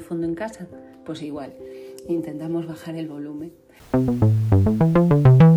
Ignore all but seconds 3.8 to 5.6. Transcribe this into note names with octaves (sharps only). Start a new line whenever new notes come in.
C3
B2
A2
G2
A2
E3
F3
D3
C3
E3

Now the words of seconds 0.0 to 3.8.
fondo en casa. Pues igual, intentamos bajar el volumen.